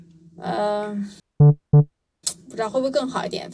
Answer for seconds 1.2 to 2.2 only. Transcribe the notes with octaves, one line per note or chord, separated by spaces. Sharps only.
D3
D3